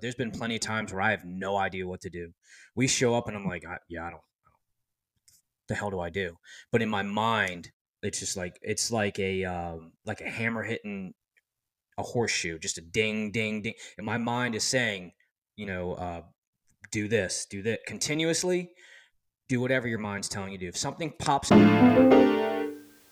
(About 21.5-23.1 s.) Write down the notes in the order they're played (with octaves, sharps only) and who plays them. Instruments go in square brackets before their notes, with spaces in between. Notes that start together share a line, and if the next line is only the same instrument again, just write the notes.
[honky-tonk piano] A2 F3 A3 D4 F4 [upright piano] G#3
[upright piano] B3
C4
[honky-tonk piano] A3 D4 G4 A#4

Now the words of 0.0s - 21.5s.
there's been plenty of times where I have no idea what to do. We show up and I'm like, I, yeah, I don't, the hell do I do? But in my mind, it's just like it's like a um, like a hammer hitting a horseshoe, just a ding, ding, ding. And my mind is saying, you know, uh, do this, do that continuously. Do whatever your mind's telling you to do. If something pops